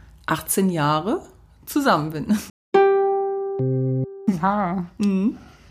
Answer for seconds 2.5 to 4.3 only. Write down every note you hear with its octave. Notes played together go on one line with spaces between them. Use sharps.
G4
C3